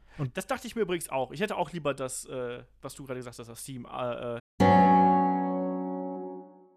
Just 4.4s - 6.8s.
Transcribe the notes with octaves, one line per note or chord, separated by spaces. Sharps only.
F#3 B3 C#4 D4